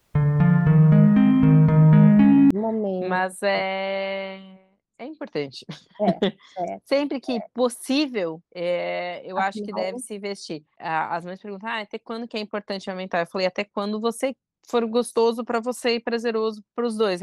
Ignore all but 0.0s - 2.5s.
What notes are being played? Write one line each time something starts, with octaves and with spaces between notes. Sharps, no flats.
D3
F3
D#3
G#3
C4
D#3
D#3
G#3
C#4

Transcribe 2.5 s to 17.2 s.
Momento. Mas é é importante. É, é, Sempre que é. possível, é, eu acho que deve se investir. As mães perguntam, ah, até quando que é importante aumentar? Eu falei, até quando você for gostoso para você e prazeroso para os dois.